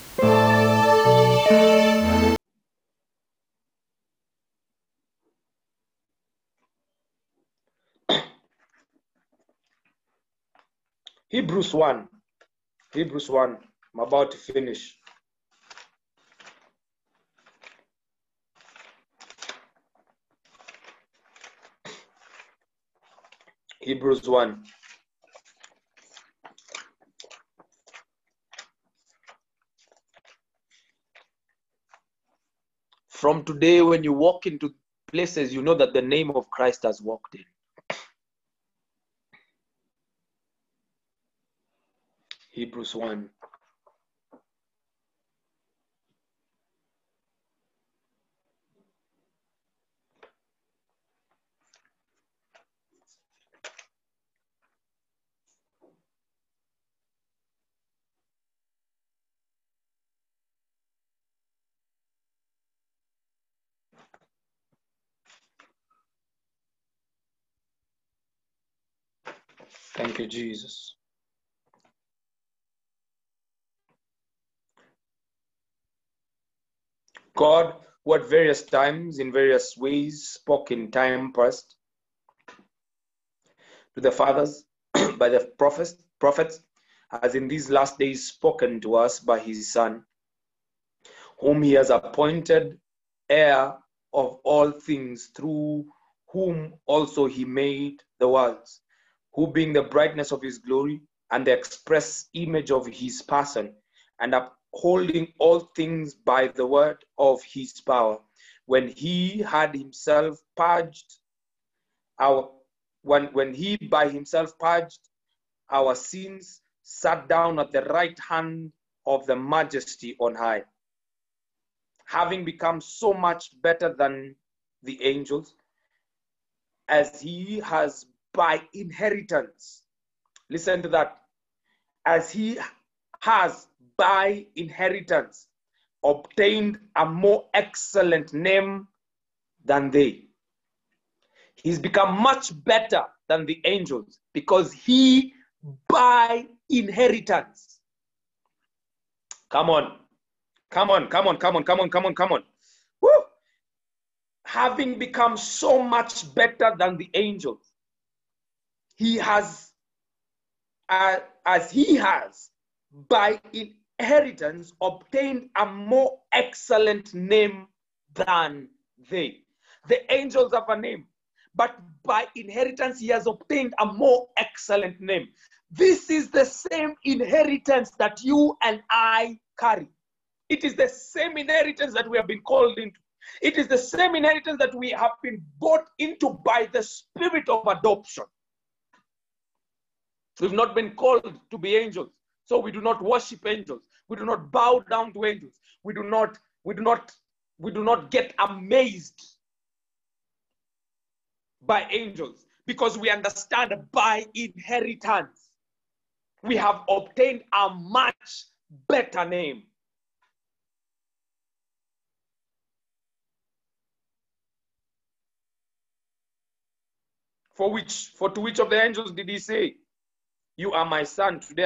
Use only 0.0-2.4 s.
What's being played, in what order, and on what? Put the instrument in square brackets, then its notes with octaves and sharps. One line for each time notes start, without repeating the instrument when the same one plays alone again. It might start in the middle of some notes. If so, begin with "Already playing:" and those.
[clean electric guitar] A2 C5 [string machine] A4 D5 A5
[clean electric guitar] B1
A3 D#5
[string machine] E2 A4 A5